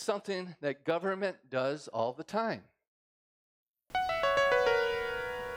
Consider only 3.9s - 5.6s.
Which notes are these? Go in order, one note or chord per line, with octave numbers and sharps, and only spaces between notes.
F#5
E5
C#5
C#5
B4
A#4